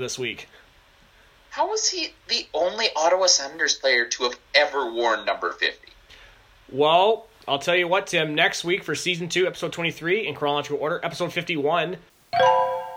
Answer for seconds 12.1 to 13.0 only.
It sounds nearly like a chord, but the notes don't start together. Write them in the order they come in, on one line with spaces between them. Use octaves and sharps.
F5 F#5 C5 B5 A5